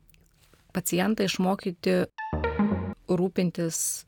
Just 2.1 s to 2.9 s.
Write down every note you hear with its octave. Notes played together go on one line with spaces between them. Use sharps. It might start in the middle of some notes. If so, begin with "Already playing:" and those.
A5
D#2
A#4
G#3
F#2